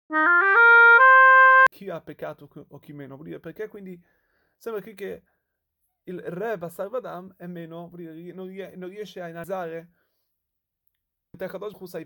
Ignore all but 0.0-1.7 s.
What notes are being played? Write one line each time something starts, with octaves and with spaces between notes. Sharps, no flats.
D#4
F4
G4
A#4
C5